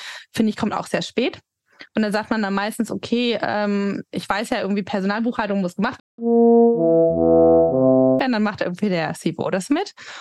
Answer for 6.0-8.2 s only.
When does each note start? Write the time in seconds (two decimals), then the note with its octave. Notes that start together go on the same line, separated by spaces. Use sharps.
6.21 A#3
6.77 E3
7.12 E2
7.71 C3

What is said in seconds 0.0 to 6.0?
finde ich, kommt auch sehr spät. Und dann sagt man dann meistens, okay, ähm, ich weiß ja irgendwie, Personalbuchhaltung muss gemacht